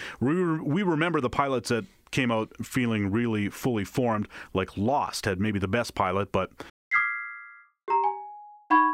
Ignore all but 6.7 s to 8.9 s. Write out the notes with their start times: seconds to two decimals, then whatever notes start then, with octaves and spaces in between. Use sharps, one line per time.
6.91 D6 D#6 F6 G#6 B6 C7
7.88 G4 A#5
8.04 G#5
8.70 D#4 F#5 B5 C#6 G#6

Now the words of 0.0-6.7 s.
We, we remember the pilots that came out feeling really fully formed, like Lost had maybe the best pilot, but